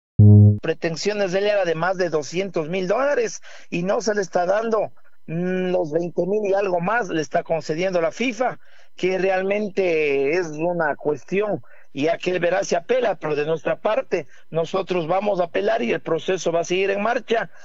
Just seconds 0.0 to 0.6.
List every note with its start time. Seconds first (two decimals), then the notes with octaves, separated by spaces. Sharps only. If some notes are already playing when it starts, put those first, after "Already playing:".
0.19 G#2